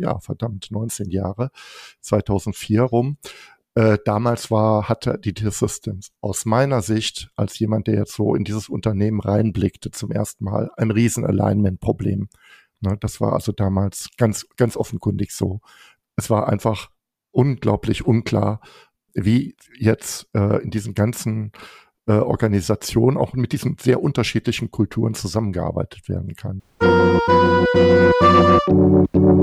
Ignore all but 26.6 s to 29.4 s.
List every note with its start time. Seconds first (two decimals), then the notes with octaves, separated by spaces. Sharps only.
26.81 F#2 F3 B3 A#4
27.28 F#2 F3 B3 B4
27.74 F#2 F3 B3 B4
28.21 F#2 F3 B3 D5
28.67 F#2 D3 F#3
29.14 F#2 D3 F#3